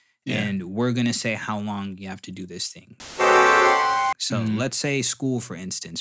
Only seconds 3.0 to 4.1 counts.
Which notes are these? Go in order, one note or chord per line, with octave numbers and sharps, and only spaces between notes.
B2 G#3 C#4 F#4 G4 A4 C5
F#5 G5 C6